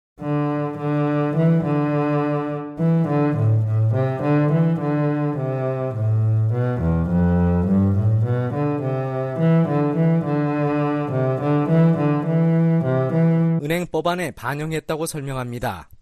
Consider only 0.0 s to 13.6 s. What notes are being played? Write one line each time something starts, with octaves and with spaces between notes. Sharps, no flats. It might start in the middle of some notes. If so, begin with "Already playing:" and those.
D3
D3
E3
D3
E3
D3
A2
A2
C3
D3
E3
D3
C3
A2
B2
E2
F2
G2
A2
B2
D3
C3
E3
D3
E3
D3
C3
D3
E3
D3
E3
C3
E3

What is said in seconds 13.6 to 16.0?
은행 법안에 반영했다고 설명합니다.